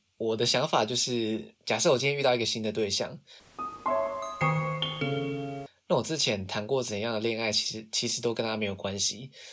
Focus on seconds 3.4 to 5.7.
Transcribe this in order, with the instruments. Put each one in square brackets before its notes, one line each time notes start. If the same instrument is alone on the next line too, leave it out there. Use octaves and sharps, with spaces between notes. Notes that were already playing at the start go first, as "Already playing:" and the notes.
[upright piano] D#6
C#5 E5 C6
[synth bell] D#6
[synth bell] D#3 C5 C#7 [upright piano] C#6 D#6 C7
[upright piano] G7
[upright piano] C#3 [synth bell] A4